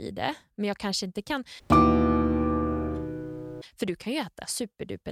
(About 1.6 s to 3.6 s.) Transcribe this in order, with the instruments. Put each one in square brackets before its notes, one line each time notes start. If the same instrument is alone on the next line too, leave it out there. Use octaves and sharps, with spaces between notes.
[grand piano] D#2 E3 D6 [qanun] B2 D#3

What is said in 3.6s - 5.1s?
för du kan ju äta superduper